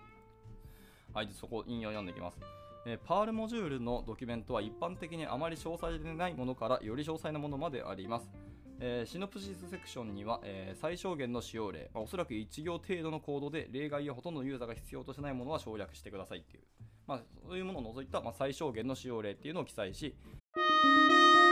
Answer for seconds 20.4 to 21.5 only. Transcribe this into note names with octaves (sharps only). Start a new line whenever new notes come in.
F4 D#5
D#4
C#4
D#4
F4 D#5
F4